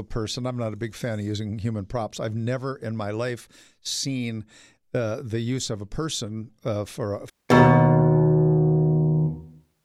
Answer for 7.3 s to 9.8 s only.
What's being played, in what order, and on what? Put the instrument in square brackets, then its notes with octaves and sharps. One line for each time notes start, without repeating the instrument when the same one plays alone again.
[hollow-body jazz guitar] D#2 B2